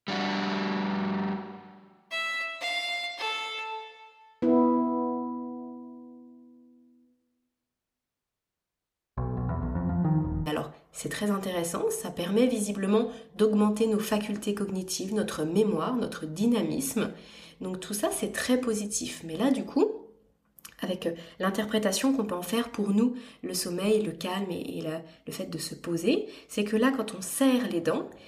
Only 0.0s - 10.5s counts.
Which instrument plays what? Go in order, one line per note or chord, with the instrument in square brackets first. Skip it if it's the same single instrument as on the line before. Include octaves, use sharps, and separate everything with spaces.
[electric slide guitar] G3 D4 F#4
[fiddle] E5
F5
A4
[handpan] B3 E4
[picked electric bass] B1
B1
E2
B1
F2
F3
D#3
D#1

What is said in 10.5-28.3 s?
Alors, c'est très intéressant, ça permet visiblement d'augmenter nos facultés cognitives, notre mémoire, notre dynamisme. Donc tout ça, c'est très positif. Mais là, du coup, avec euh, l'interprétation qu'on peut en faire pour nous, le sommeil, le calme et, le fait de se poser, c'est que là, quand on serre les dents,